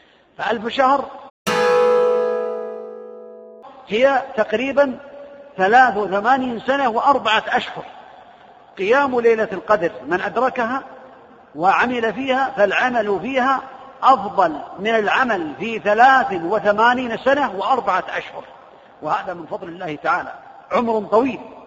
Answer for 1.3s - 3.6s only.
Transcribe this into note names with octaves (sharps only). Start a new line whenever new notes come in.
A3 B3 G4 G#4